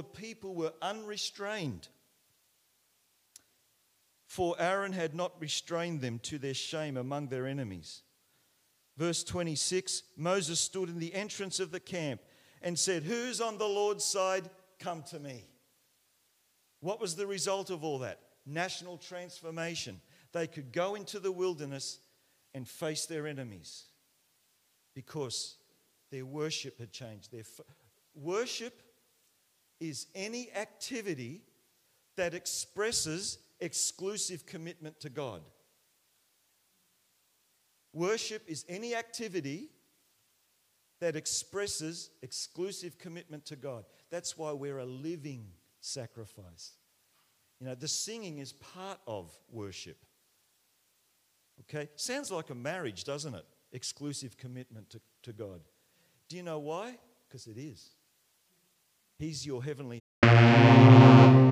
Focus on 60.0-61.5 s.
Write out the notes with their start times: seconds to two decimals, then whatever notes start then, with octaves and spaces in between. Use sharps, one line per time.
60.23 A#2
60.52 C3